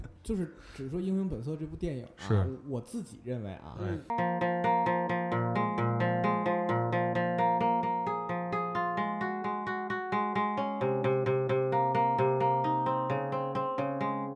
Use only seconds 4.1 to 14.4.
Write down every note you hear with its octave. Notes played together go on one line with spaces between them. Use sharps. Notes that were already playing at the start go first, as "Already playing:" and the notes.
Already playing: A#3
F3
F3
A#3
F3
F3
A#2
G#3
A#2
F3
G#3
F3
A#2
F3
F3
A#3
A#3
A#3
G#4
F3
G#4
F4
G#3
F#4
G#3
F#4
F#4
G#3
G#3
C#4
C3
C3
C3
C3
A#3
A#3
C3
A#3
D#4
C4
C#3
C4
C4
C#3
G#3